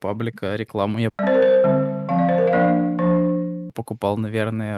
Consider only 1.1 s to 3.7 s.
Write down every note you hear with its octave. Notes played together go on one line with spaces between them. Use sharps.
G3 C4 C5 D5
A#4
C5
D3 G3 C4
F3 C4 F5
D5
C5
A#4
F5
F3 A#3 D4 D5
F3 D4 C5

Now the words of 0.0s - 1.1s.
паблика рекламу я